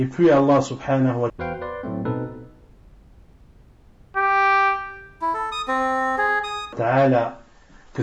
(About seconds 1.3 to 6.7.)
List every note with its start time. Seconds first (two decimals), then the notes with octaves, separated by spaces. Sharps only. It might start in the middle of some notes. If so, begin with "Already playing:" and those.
1.39 E2 F#4 B4 C5 F5 G5
1.61 B4 D5 C6
1.83 A2 F#3 A3 C4
2.05 B2 C4 D#4 A4 B4
4.17 G4
5.22 E4
5.34 A4
5.52 D#6
5.68 C4
6.18 G#4
6.44 D#6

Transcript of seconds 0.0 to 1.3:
plus Allah subhanahu wa